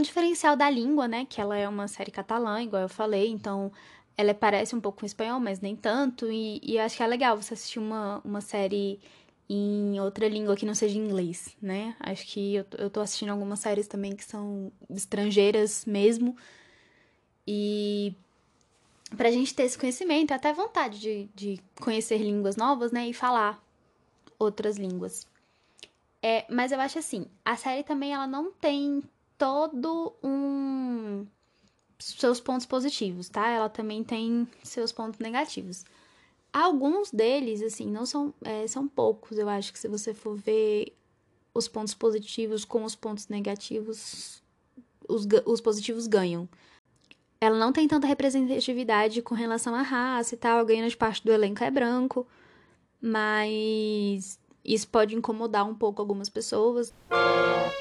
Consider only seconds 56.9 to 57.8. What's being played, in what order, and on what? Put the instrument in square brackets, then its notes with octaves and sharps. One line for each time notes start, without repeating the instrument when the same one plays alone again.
[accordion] E2 A#2 F3 [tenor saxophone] F4 [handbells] A#4 D6 F6 [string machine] C#5